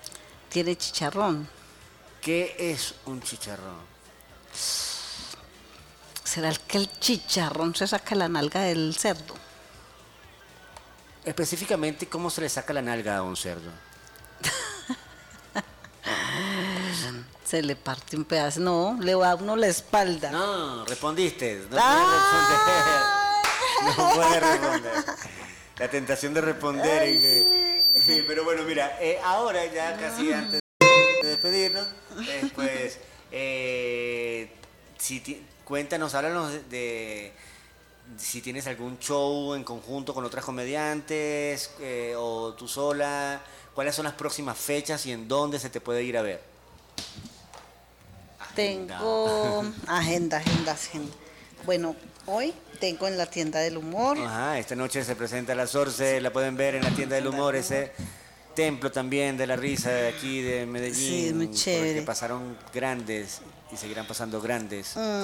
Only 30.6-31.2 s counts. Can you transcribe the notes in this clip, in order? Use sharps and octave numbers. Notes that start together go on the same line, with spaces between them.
C5